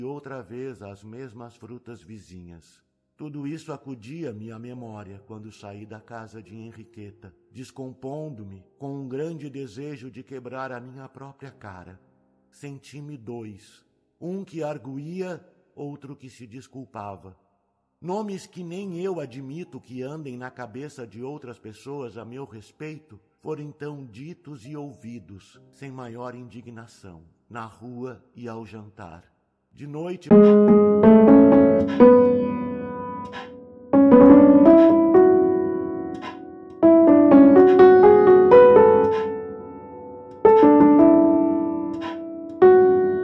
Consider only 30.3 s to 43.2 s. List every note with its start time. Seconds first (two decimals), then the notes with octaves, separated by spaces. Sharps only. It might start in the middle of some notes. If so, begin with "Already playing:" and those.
30.31 G#3
30.68 G#3
31.03 A3
31.28 C#4
31.52 C#4
32.00 B3
33.93 C#4
34.12 B3
34.21 C#4
34.29 D4
34.65 E4
34.90 E4
35.14 F#4
36.83 E4
37.07 D4
37.31 C#4
37.56 F#4
37.79 F#4
38.03 G#4
38.27 F#4
38.51 B4
38.76 A4
40.45 A4
40.62 D4
40.80 D4
40.99 E4
42.62 F#4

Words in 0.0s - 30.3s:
outra vez às mesmas frutas vizinhas. Tudo isso acudia-me à memória quando saí da casa de Henriqueta, descompondo-me com um grande desejo de quebrar a minha própria cara. Senti-me dois, um que arguía, outro que se desculpava. Nomes que nem eu admito que andem na cabeça de outras pessoas a meu respeito foram então ditos e ouvidos, sem maior indignação, na rua e ao jantar. De noite,